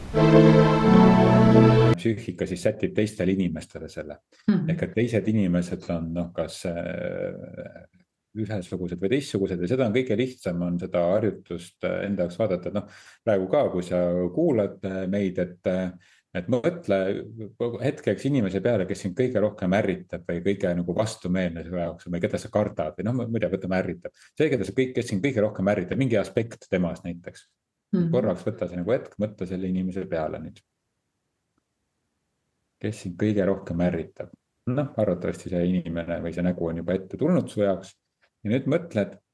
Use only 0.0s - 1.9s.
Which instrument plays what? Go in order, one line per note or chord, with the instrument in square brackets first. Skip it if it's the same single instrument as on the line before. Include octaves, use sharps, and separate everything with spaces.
[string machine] D#3 A3 E4 A4 C5
B2 F#3 A3 E4 A4
B2 A3 E4 A4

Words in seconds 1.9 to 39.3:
psüühika siis sätib teistele inimestele selle mm, -hmm. ehk et teised inimesed on noh, kas äh, ühesugused või teistsugused ja seda on kõige lihtsam, on seda harjutust äh, enda jaoks vaadata, et noh. praegu ka, kui sa kuulad äh, meid, et, äh, et mõtle hetkeks inimese peale, kes sind kõige rohkem ärritab või kõige nagu vastumeelne su jaoks või keda sa kardad või noh, muide, võtame ärritab. see, keda sa kõik, kes sind kõige rohkem ärritab, mingi aspekt temas näiteks mm. -hmm. korraks võta see nagu hetk, mõtle selle inimese peale nüüd. kes sind kõige rohkem ärritab? noh, arvatavasti see inimene või see nägu on juba ette tulnud su jaoks ja nüüd mõtled,